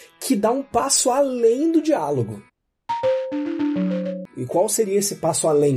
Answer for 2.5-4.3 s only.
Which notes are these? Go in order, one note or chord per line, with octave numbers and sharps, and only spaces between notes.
A#5
C5
D4
E4
D4
F#3
C5
C#5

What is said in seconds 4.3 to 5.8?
E qual seria esse passo além?